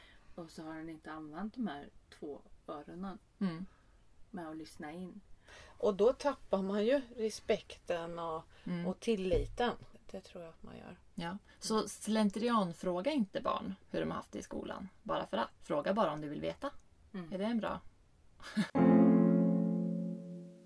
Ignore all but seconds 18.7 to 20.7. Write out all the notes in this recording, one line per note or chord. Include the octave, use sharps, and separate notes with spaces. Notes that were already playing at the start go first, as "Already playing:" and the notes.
F3 A3 C4 C#4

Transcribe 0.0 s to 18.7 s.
Och så har den inte använt de här två öronen Mm. med att lyssna in. Och då tappar man ju respekten och, Mm. och tilliten. Det tror jag att man gör. Ja. Så slentrianfråga inte barn hur de har haft det i skolan. Bara för att. Fråga bara om du vill veta. Mm. Är det en bra?